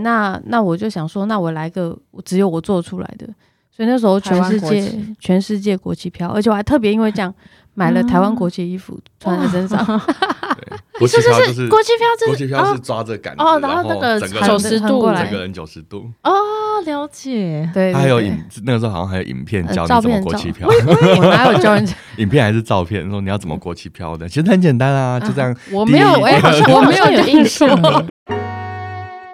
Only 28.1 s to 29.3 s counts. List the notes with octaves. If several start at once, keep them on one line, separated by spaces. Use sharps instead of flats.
G2 G#3 A#3 F#4 A#5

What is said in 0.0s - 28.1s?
那那我就想说，那我来个只有我做出来的，所以那时候全世界全世界国旗飘，而且我还特别因为这样买了台湾国旗衣服穿在身上。国旗飘就是国旗飘，国旗飘是抓着杆哦，然后那个九十度，整个人九十度哦，了解。对，还有影，那个时候好像还有影片教你怎么国旗飘。我哪有 教人？影片还是照片？说你要怎么国旗飘的？其实很简单啊，就这样。我没有，哎，我没有有印象，